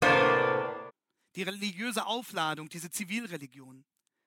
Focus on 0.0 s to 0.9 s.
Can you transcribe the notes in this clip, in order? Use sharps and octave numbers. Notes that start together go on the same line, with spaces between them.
A2 C3 A#3 B3 D4 C5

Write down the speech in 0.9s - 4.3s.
Die religiöse Aufladung, diese Zivilreligion.